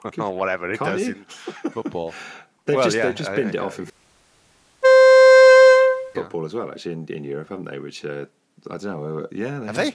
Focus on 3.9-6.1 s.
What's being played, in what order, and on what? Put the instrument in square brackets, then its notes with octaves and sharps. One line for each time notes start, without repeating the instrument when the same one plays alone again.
[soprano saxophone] C5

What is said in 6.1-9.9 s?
football as well, actually in, in Europe, haven't they? Which uh, I don't know. uh, Yeah, they Have have.